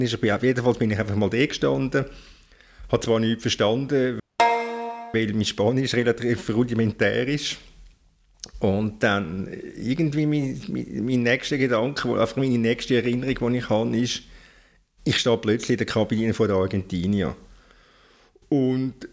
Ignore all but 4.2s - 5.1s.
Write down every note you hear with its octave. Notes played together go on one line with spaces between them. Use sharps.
A#3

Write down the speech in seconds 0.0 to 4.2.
ist, aber jedenfalls bin ich einfach mal da gestanden, habe zwar nichts verstanden,